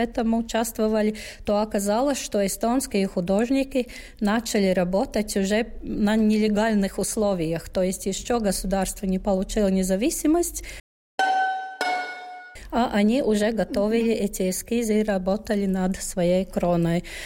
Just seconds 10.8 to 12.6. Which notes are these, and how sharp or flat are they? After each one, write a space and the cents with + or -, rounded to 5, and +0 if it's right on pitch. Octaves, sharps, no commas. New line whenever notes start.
F#5 +45
F#5 -25